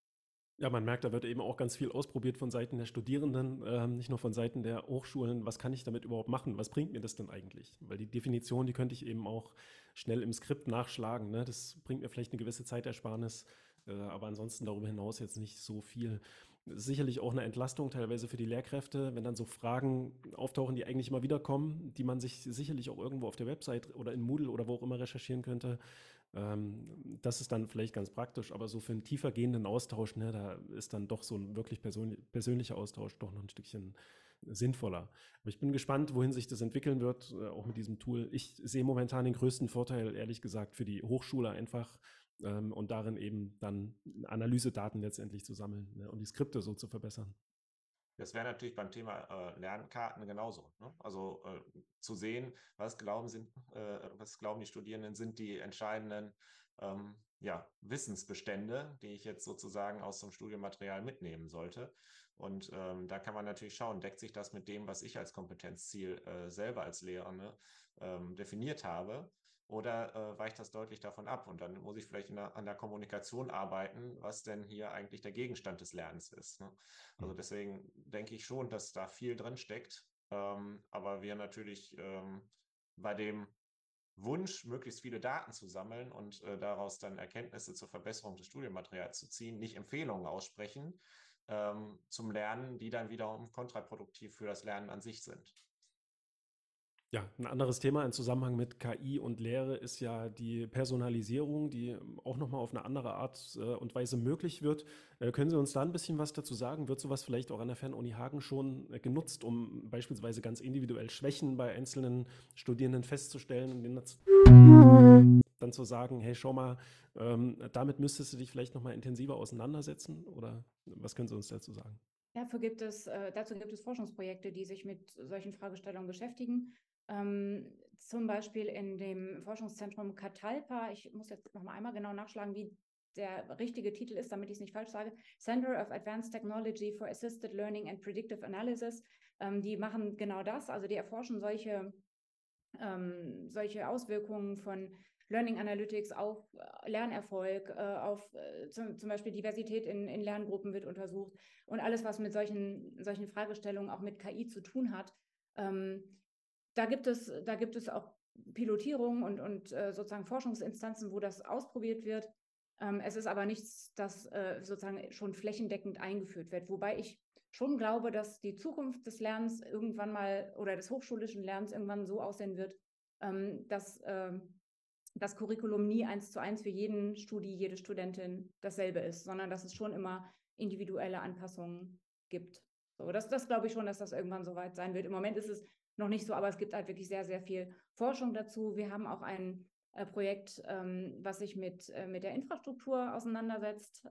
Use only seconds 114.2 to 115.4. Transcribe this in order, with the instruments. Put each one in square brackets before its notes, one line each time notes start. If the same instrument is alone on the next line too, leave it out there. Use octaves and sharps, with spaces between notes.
[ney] G4
[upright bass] B2
[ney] D#4
C4
B3